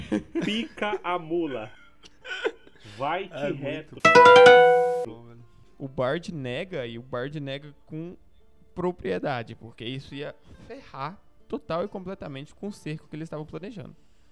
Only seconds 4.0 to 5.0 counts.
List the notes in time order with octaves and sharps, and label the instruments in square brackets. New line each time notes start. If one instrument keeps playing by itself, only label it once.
[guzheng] E5
B4
F5
G5
F#5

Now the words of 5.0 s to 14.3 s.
bom, o Bard nega e o Bard nega com propriedade, porque isso ia ferrar total e completamente com o cerco que eles estavam planejando.